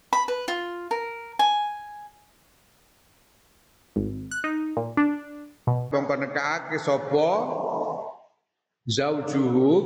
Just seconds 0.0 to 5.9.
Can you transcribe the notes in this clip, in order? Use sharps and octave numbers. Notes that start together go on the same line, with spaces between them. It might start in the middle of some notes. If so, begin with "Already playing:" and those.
B5
B4
F4
A#4
G#5
G#1
F#6
D#4
A#2
D4
B2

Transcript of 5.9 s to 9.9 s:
mongko nekaake sapa? Zaujuhu